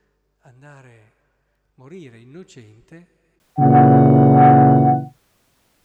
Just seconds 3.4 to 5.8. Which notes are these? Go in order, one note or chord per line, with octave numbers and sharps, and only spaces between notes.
A#2 C#3 E3 F#5